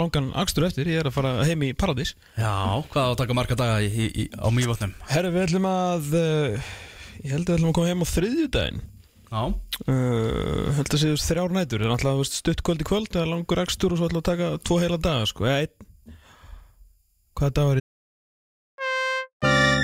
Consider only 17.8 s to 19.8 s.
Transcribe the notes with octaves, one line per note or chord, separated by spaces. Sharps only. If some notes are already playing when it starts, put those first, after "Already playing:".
C5
C#2 C4 D5 F6 A6 A#6